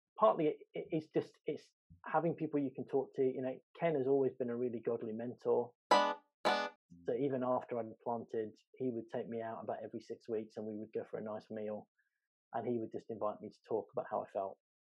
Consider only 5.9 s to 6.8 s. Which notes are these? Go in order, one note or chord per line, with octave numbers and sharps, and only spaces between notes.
G#3 B3 D4 B5
G#3 B3 D4 B5